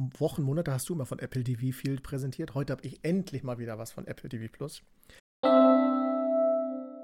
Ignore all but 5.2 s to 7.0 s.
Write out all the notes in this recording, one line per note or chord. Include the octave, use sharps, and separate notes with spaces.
C4 D4 E5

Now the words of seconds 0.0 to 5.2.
Wochen, Monate hast du immer von Apple TV viel präsentiert. Heute habe ich endlich mal wieder was von Apple TV Plus.